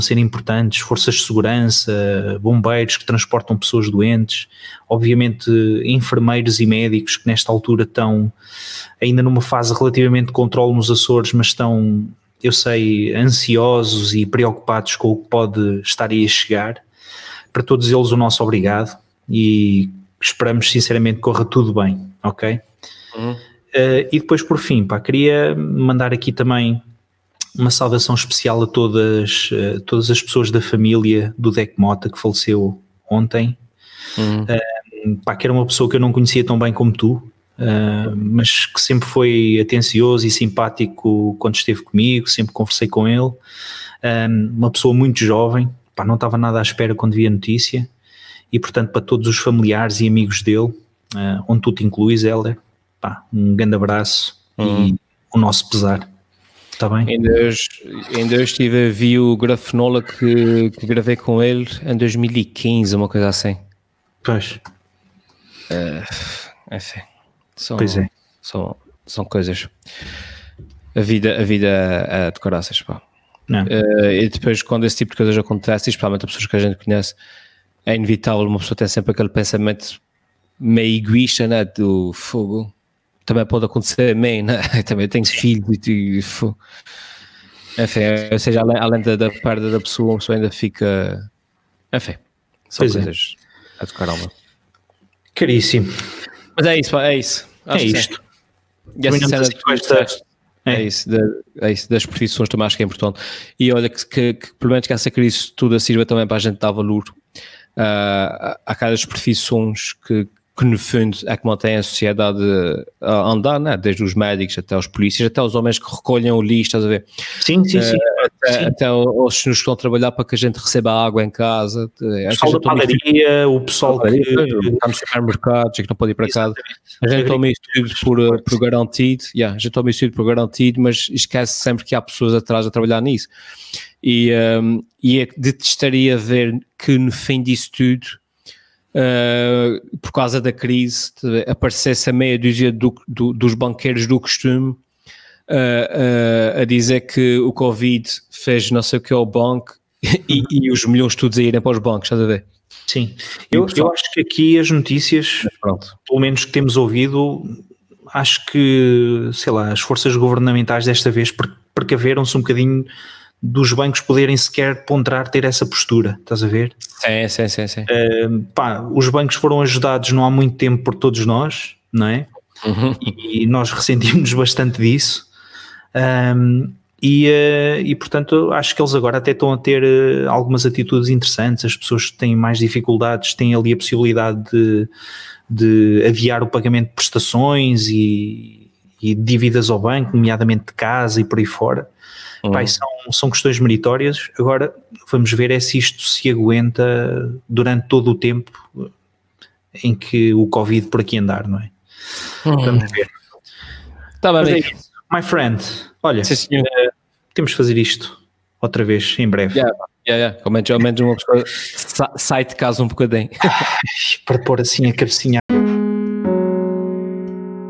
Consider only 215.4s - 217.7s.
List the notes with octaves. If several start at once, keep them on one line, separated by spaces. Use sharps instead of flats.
B3
G#3
F#3